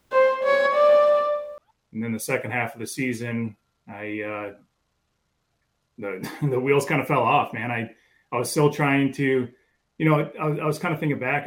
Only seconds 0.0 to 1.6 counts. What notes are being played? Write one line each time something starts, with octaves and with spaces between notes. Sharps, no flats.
C5
C#5
D5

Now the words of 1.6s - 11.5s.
and then the second half of the season, I uh, the the wheels kind of fell off, man. I I was still trying to, you know, I, I was kind of thinking back.